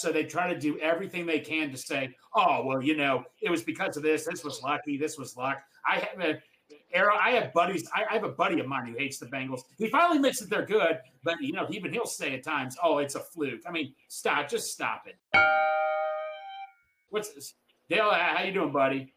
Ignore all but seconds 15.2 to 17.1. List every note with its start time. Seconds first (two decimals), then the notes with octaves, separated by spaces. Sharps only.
15.34 D#5 G5 F6 C#7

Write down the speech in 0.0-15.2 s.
So they try to do everything they can to say, oh well, you know it was because of this. This was lucky. This was luck. I have uh, a Arrow, I have buddies. I, I, have a buddy of mine who hates the Bengals. He finally admits that they're good, but you know, even he'll say at times, "Oh, it's a fluke." I mean, stop, just stop it.